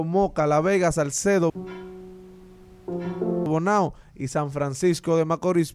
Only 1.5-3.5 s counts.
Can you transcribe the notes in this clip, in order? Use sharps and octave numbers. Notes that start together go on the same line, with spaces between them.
F#3
F3
F#3
F3 A3